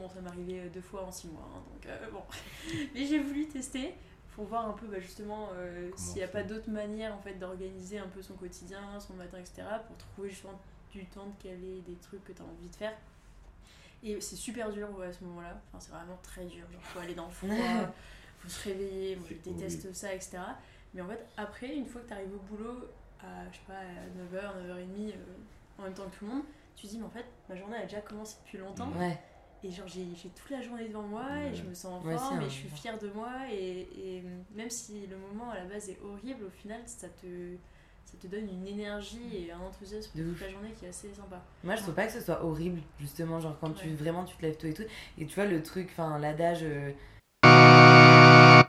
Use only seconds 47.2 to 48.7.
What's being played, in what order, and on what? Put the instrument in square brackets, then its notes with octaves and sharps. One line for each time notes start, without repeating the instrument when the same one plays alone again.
[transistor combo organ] B2 D#3 F#4 F5 C#6 D6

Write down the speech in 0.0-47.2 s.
Bon, ça m'est arrivé deux fois en 6 mois, hein, donc euh, bon. Mais j'ai voulu tester pour voir un peu bah, justement euh, s'il n'y a pas d'autres manières en fait d'organiser un peu son quotidien, son matin, etc. pour trouver justement du temps de caler des trucs que tu as envie de faire. Et c'est super dur ouais, à ce moment-là, enfin, c'est vraiment très dur. Genre, faut aller dans le froid, faut se réveiller, moi je déteste ça, etc. Mais en fait, après, une fois que tu arrives au boulot à, je sais pas, à 9h, 9h30, euh, en même temps que tout le monde, tu te dis, mais en fait, ma journée a déjà commencé depuis longtemps. Ouais, Et genre, j'ai j'ai toute la journée devant moi Ouais. et je me sens en forme et je suis fière de moi. Et, et même si le moment à la base est horrible, au final, ça te, ça te donne une énergie et un enthousiasme De ouf. toute la journée qui est assez sympa. Moi, je trouve pas que ce soit horrible, justement, genre quand tu vraiment tu te lèves tôt et tout. Et tu vois, le truc, enfin, l'adage, euh,